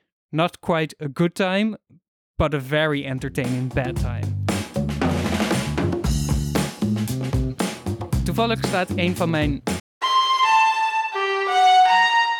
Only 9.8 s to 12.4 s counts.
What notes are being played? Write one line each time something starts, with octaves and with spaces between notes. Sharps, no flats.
C6
A5
G4
F#5
A#5